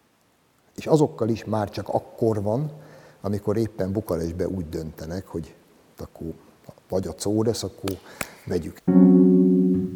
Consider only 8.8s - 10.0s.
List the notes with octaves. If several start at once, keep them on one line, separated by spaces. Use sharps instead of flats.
F3 F#3 C4 C#4 F#4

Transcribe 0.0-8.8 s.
És azokkal is már csak akkor van, amikor éppen Bukarestbe úgy döntenek, hogy akkor vagy a Córesz, akkor vegyük